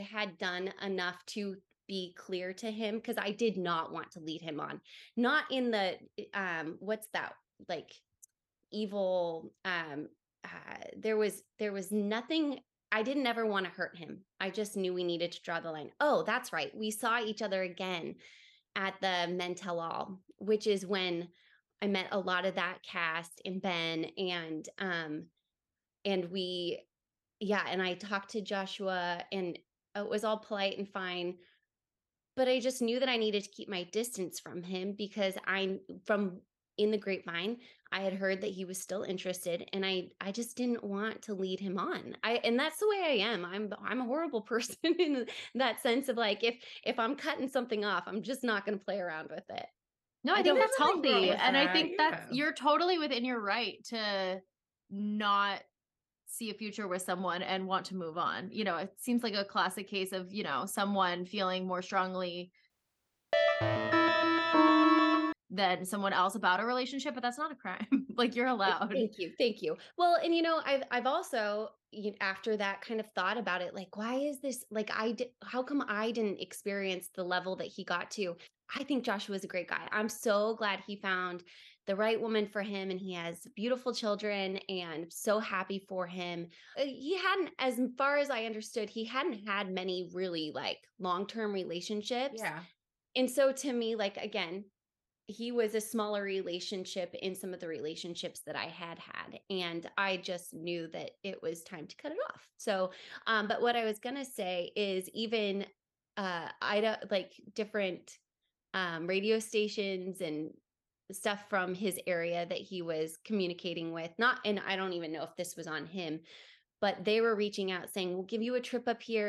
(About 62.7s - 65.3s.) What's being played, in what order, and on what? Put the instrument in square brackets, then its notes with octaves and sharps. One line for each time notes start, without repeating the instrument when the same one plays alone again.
[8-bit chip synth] D5 E5
[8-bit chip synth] A2 [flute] D#5
[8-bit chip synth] E4 E6 A6
[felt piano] D#4 [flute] C#6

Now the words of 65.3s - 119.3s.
than someone else about a relationship but that's not a crime like you're allowed Thank you. Thank you. Well, and you know, I've I've also you know, after that kind of thought about it, like, why is this like I did how come I didn't experience the level that he got to? I think Joshua is a great guy. I'm so glad he found the right woman for him and he has beautiful children and so happy for him. Uh, He hadn't, as far as I understood, he hadn't had many really like long-term relationships. Yeah. And so to me, like again, he was a smaller relationship in some of the relationships that I had had. And I just knew that it was time to cut it off. So, um, but what I was going to say is even, uh, Ida, like different, um, radio stations and stuff from his area that he was communicating with, not, and I don't even know if this was on him, but they were reaching out saying, we'll give you a trip up here.